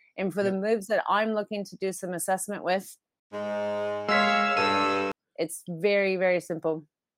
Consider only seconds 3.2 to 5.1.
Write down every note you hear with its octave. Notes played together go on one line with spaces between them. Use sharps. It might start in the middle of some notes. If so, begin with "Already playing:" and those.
G#2 G#3
G#3 C#5 F5 E6 B6
G2 A4 E6 D#7